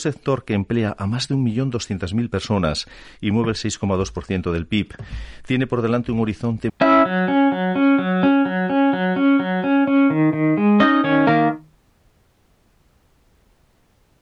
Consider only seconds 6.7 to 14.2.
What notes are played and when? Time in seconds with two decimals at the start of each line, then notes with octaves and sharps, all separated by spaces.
6.81 C#4 E4 E5
7.05 F#3
7.28 C#4
7.52 F#3
7.76 C#4
7.99 F#3
8.23 C#4
8.45 F#3
8.70 C#4
8.93 F#3
9.16 C#4
9.39 F#3
9.64 C#4
9.87 C#4
10.10 D#3
10.33 D#3
10.57 G#3
10.80 C#4 D#4 D#5
11.04 D#3 C#4 C#5
11.27 D#3 A#3 A#4